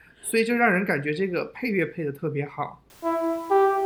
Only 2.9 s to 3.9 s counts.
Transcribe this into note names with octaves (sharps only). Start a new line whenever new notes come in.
E4
G4